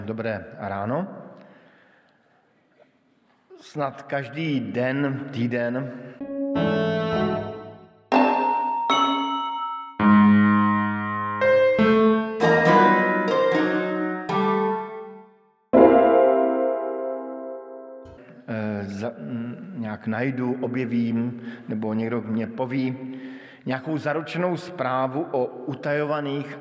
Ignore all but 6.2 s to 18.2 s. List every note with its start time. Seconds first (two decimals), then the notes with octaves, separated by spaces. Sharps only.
6.21 C#4
6.56 G#2 E3 A3 C#4 D4
7.12 G#2 D#4 F#4
8.12 C4 D4 A5 A#5
8.90 C#4 E6 C#7 F#7
9.99 G#2
11.41 C5
11.79 A3
12.40 E2 A#3 F4 D#5 A#5
12.65 F#3 G3 B3 D#4 F4 B4
13.28 A#4 C5
13.52 F#3 D#4
14.29 G3 A3
15.73 C4 E4 G4 G#4 A#4 F5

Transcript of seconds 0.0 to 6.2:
dobré ráno. Snad každý den, týden